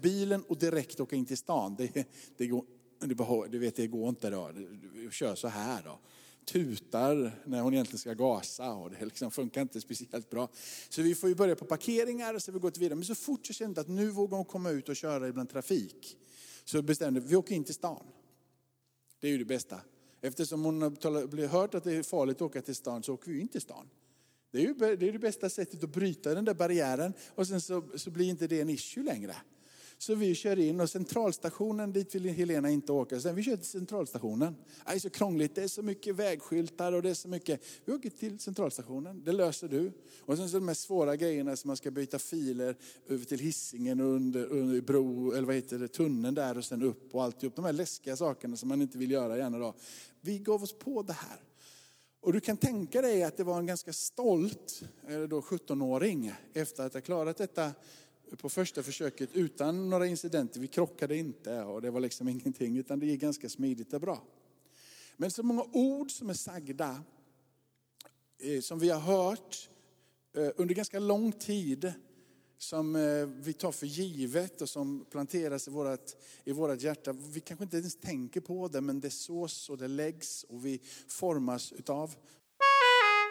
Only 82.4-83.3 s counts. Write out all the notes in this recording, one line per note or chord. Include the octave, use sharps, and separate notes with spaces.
C#5
B4
G#4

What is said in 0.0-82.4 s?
bilen och direkt åka in till stan. Det, det går, det, du vet, det går inte då. Vi kör så här då. Tutar när hon egentligen ska gasa och det liksom funkar inte speciellt bra. Så vi får ju börja på parkeringar och så vi gått vidare. Men så fort jag kände att nu vågar hon komma ut och köra ibland trafik. Så bestämde vi, vi åker in till stan. Det är ju det bästa. Eftersom hon har hört att det är farligt att åka till stan så åker vi in till stan. Det är ju det, är det bästa sättet att bryta den där barriären och sen så, så blir inte det en issue längre. Så vi kör in och centralstationen, dit vill Helena inte åka. Sen vi kör till centralstationen. Det är så krångligt, det är så mycket vägskyltar och det är så mycket. Vi åker till centralstationen, det löser du. Och sen så de här svåra grejerna som man ska byta filer över till hissingen och under, under bro, eller vad heter det, tunneln där och sen upp och alltihop. De här läskiga sakerna som man inte vill göra gärna då. Vi gav oss på det här. Och du kan tänka dig att det var en ganska stolt eh, 17-åring efter att ha klarat detta på första försöket utan några incidenter. Vi krockade inte och det var liksom ingenting utan det gick ganska smidigt och bra. Men så många ord som är sagda, eh, som vi har hört eh, under ganska lång tid som eh, vi tar för givet och som planteras i vårt, i vårt hjärta. Vi kanske inte ens tänker på det, men det sås och det läggs och vi formas utav